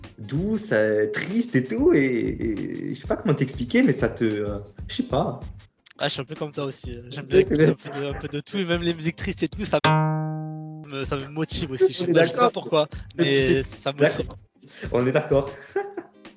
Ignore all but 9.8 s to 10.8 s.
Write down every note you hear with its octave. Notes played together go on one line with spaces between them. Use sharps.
D#3